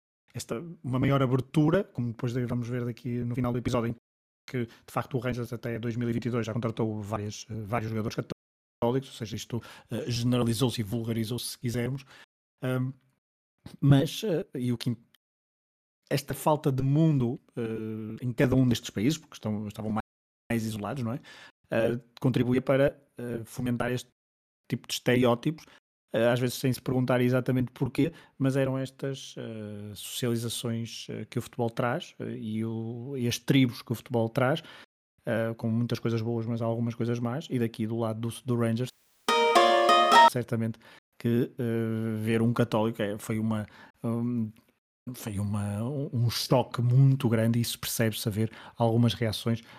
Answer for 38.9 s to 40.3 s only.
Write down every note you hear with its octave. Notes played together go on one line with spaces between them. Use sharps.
A#4 D#5
F4 C#5 D5
D#5
E5 G5 A#5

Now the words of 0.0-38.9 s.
esta, uma maior abertura, como depois vamos ver daqui no final do episódio, em que de facto o Rangers até 2022 já contratou várias, vários jogadores católicos, ou seja, isto generalizou-se e vulgarizou-se, se quisermos, um, mas, e o que esta falta de mundo uh, em cada um destes países, porque estão, estavam mais, mais isolados, não é? Uh, contribuía para uh, fomentar este tipo de estereótipos, às vezes sem se perguntar exatamente porquê, mas eram estas socializações que o futebol traz e, o, e, as tribos que o futebol traz, com muitas coisas boas, mas algumas coisas más, e daqui do lado do, do Rangers,